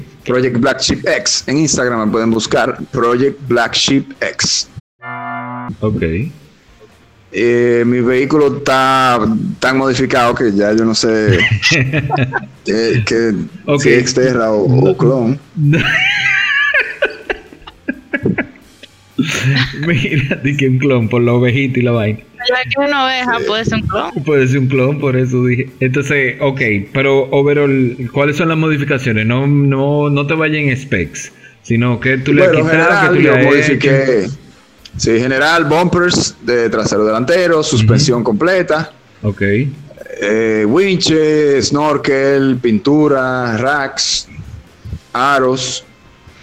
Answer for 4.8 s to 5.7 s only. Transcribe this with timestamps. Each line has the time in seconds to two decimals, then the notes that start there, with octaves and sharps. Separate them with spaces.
5.01 B2 B3 D5 F5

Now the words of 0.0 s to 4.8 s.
Project Black Sheep X. En Instagram me pueden buscar Project Black Sheep X.